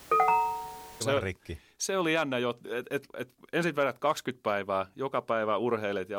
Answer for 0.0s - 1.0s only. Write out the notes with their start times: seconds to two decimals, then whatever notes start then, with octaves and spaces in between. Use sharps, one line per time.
0.11 A4
0.20 F#5
0.28 A#5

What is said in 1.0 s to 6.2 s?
se, rikki. se oli jännä, että et, et, et ensin vedät 20 päivää, joka päivä urheilet ja